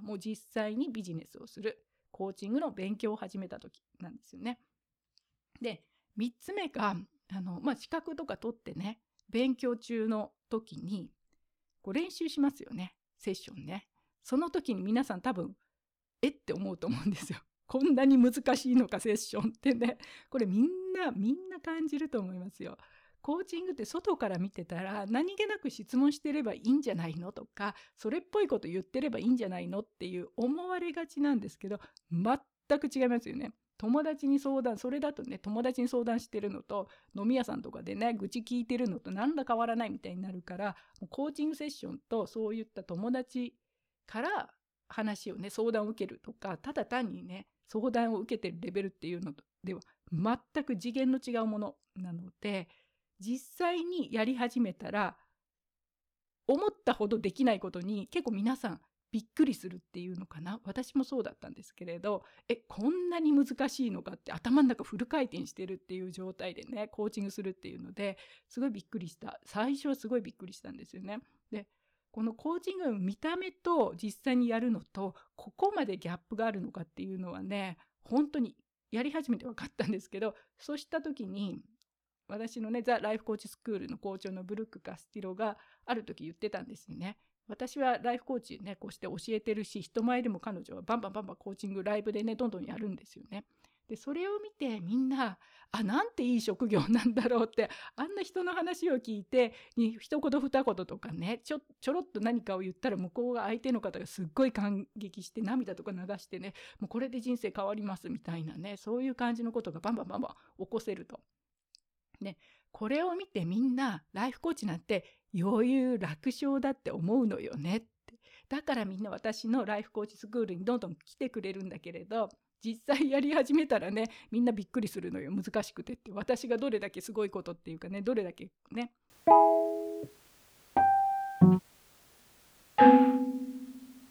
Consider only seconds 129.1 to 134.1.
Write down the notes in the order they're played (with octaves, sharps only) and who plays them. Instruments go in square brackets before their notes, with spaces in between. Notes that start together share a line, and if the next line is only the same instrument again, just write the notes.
[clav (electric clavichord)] E4 G#4
[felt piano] G5
F#3
[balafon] A3 B3 C4 B4 C5 G#5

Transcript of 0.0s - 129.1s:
もう実際にビジネスをする。コーチングの勉強を始めた時なんですよね。で、3つ目が、あの、まあ、資格とか取ってね、勉強中の時に、こう練習しますよね。セッションね。その時に皆さん多分、えって思うと思うんですよ。こんなに難しいのか、セッションってね。これみんな、みんな感じると思いますよ。コーチングって外から見てたら何気なく質問してればいいんじゃないのとか、それっぽいこと言ってればいいんじゃないのっていう思われがちなんですけど、全く違いますよね。友達に相談、それだとね、友達に相談してるのと、飲み屋さんとかでね、愚痴聞いてるのと何ら変わらないみたいになるから、コーチングセッションとそういった友達から話をね、相談を受けるとか、ただ単にね、相談を受けてるレベルっていうのでは、全く次元の違うものなので、実際にやり始めたら、思ったほどできないことに結構皆さんびっくりするっていうのかな私もそうだったんですけれどえこんなに難しいのかって頭の中フル回転してるっていう状態でねコーチングするっていうのですごいびっくりした最初はすごいびっくりしたんですよね。でこのコーチングの見た目と実際にやるのとここまでギャップがあるのかっていうのはね本当にやり始めて分かったんですけどそうした時に私のねザ・ライフコーチスクールの校長のブルック・カスティロがある時言ってたんですよね。私はライフコーチね、こうして教えてるし、人前でも彼女はバンバンバンバンコーチング、ライブでね、どんどんやるんですよね。で、それを見てみんな、あ、なんていい職業なんだろうって、あんな人の話を聞いて、に一言二言とかね、ちょ、ちょろっと何かを言ったら向こうが相手の方がすっごい感激して涙とか流してね、もうこれで人生変わりますみたいなね、そういう感じのことがバンバンバンバン起こせると。ね、これを見てみんなライフコーチなんて余裕楽勝だって思うのよねって。だからみんな私のライフコーチスクールにどんどん来てくれるんだけれど、実際やり始めたらね、みんなびっくりするのよ。難しくてって。私がどれだけすごいことっていうかね、どれだけね、